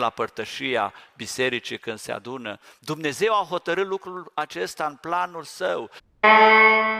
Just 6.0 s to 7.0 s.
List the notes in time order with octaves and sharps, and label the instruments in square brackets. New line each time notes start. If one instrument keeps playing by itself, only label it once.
[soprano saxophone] A3